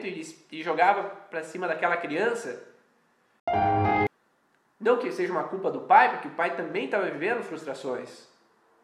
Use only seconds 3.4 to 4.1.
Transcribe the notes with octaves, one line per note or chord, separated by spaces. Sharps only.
F5
G#2 G5
G#2
G#4